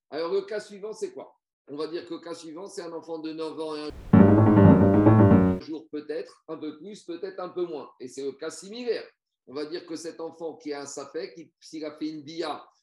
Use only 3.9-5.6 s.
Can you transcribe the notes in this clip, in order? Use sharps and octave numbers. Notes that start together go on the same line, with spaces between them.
F#2
G2
G#2
A2
G#2
G2
F2
F#2
G2
G#2
A2
G2
F#2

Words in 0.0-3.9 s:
Alors, le cas suivant, c'est quoi? On va dire que le cas suivant, c'est un enfant de 9 ans et un